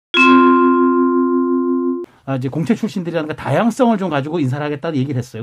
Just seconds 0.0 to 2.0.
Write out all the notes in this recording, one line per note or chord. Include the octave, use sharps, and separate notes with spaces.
C4 F4